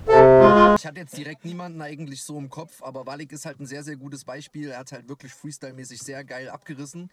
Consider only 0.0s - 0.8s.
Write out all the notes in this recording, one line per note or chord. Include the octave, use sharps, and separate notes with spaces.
C3 A4
G#3 F4
F4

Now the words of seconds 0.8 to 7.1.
Ich hatte jetzt direkt niemanden eigentlich so im Kopf, aber Walik ist halt ein sehr, sehr gutes Beispiel. Er hat halt wirklich Freestyle-mäßig sehr geil abgerissen.